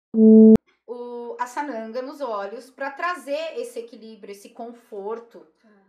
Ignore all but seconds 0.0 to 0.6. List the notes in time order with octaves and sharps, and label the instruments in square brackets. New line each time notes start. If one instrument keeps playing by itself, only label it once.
[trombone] A3